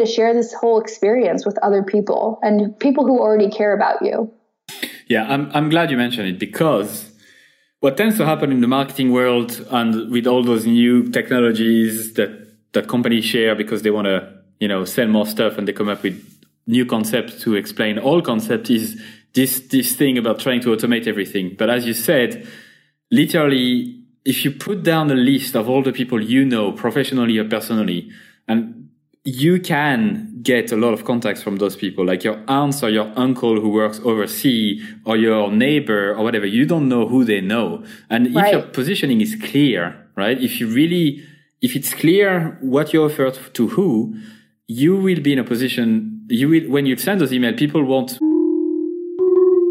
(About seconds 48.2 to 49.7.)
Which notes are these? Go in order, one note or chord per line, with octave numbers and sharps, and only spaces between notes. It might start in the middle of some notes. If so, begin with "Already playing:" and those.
Already playing: D#4
F4
F#4
F4
F#4
F4